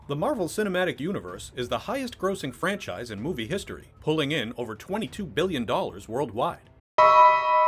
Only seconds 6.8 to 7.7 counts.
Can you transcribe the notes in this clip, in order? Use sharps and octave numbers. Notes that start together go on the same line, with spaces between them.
D#5 B5 C#6 E6